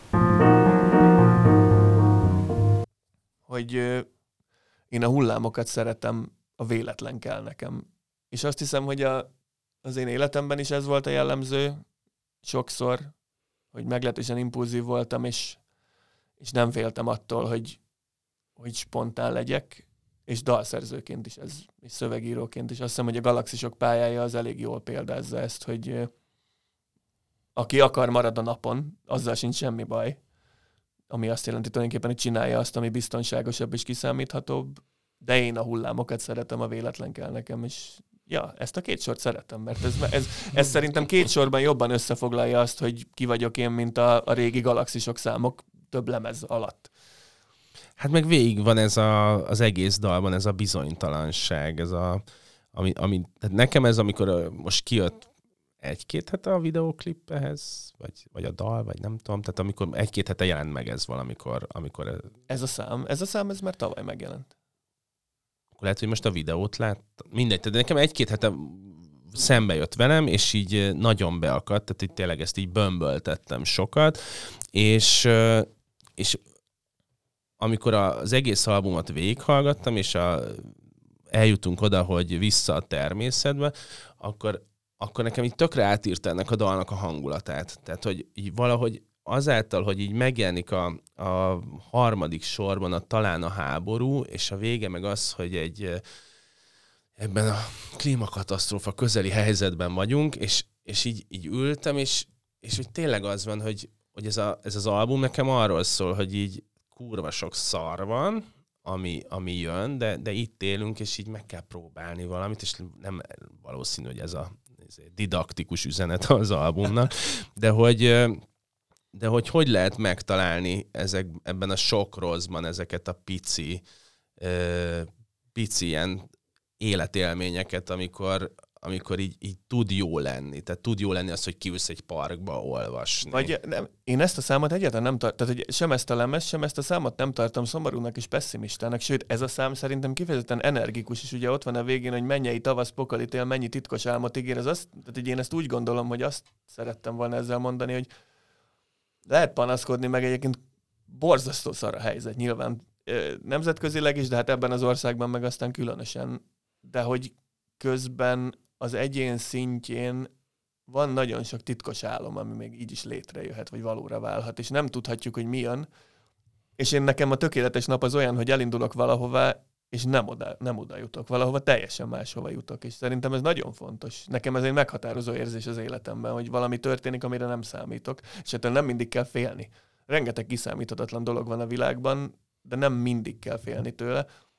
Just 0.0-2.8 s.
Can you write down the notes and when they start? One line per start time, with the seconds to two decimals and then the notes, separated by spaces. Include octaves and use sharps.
0.13 G#2 F3
0.21 A#2
0.29 G#2
0.39 A#2 A#3 D#4 F#4
0.66 F3 F#3
0.84 F#3
0.92 A#3 D#4 F#4
1.00 F3
1.18 A#2 F3
1.37 A#2
1.44 G#2 A#3 D#4 F#4
1.70 G#2 F3
1.97 A#3 D#4 F#4
2.23 F#2 D#3
2.49 A#3 F4
2.58 G#2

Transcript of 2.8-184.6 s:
hogy én a hullámokat szeretem, a véletlen kell nekem. És azt hiszem, hogy a, az én életemben is ez volt a jellemző, sokszor, hogy meglehetősen impulzív voltam, és és nem féltem attól, hogy, hogy spontán legyek, és dalszerzőként is, ez, és szövegíróként is. Azt hiszem, hogy a galaxisok pályája az elég jól példázza ezt, hogy aki akar marad a napon, azzal sincs semmi baj, ami azt jelenti tulajdonképpen, hogy csinálja azt, ami biztonságosabb és kiszámíthatóbb, de én a hullámokat szeretem, a véletlen kell nekem, és ja, ezt a két sort szeretem, mert ez, ez, ez szerintem két sorban jobban összefoglalja azt, hogy ki vagyok én, mint a, a régi galaxisok számok több lemez alatt. Hát meg végig van ez a, az egész dalban, ez a bizonytalanság, ez a, ami, ami, tehát nekem ez, amikor most kijött egy-két hete a videóklip ehhez, vagy, vagy a dal, vagy nem tudom, tehát amikor egy-két hete jelent meg ez valamikor, amikor... Ez, ez a szám, ez a szám, ez már tavaly megjelent. Akkor lehet, hogy most a videót lát, mindegy, de nekem egy-két hete szembe jött velem, és így nagyon beakadt, tehát így tényleg ezt így bömböltettem sokat, és és amikor az egész albumot végighallgattam, és a, eljutunk oda, hogy vissza a természetbe, akkor, akkor nekem így tökre átírta ennek a dalnak a hangulatát. Tehát, hogy így valahogy azáltal, hogy így megjelenik a, a harmadik sorban a talán a háború, és a vége meg az, hogy egy ebben a klímakatasztrófa közeli helyzetben vagyunk, és, és így, így ültem, és, és hogy tényleg az van, hogy hogy ez, a, ez az album nekem arról szól, hogy így kurva sok szar van, ami, ami jön, de, de itt élünk, és így meg kell próbálni valamit, és nem valószínű, hogy ez a didaktikus üzenet az albumnak, de hogy de hogy hogy lehet megtalálni ezek, ebben a sok rosszban ezeket a pici, pici ilyen életélményeket, amikor, amikor így, így tud jó lenni. Tehát tud jó lenni az, hogy kiülsz egy parkba olvasni. Vagy nem, én ezt a számot egyáltalán nem tartom, tehát hogy sem ezt a lemez, sem ezt a számot nem tartom szomorúnak és pessimistának, sőt ez a szám szerintem kifejezetten energikus, és ugye ott van a végén, hogy mennyei tavasz pokalitél, mennyi titkos álmot ígér, ez azt, tehát hogy én ezt úgy gondolom, hogy azt szerettem volna ezzel mondani, hogy lehet panaszkodni, meg egyébként borzasztó szar a helyzet nyilván nemzetközileg is, de hát ebben az országban meg aztán különösen, de hogy közben az egyén szintjén van nagyon sok titkos álom, ami még így is létrejöhet, vagy valóra válhat, és nem tudhatjuk, hogy mi jön. És én nekem a tökéletes nap az olyan, hogy elindulok valahová, és nem oda, nem oda jutok, valahova teljesen máshova jutok, és szerintem ez nagyon fontos. Nekem ez egy meghatározó érzés az életemben, hogy valami történik, amire nem számítok, és ettől nem mindig kell félni. Rengeteg kiszámíthatatlan dolog van a világban, de nem mindig kell félni tőle.